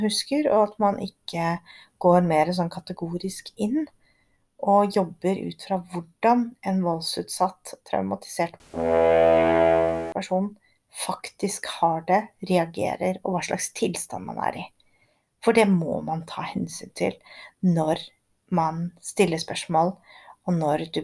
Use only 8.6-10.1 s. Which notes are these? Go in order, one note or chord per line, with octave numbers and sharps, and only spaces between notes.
E2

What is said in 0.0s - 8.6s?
husker, og at man ikke går mer sånn kategorisk inn og jobber ut fra hvordan en voldsutsatt, traumatisert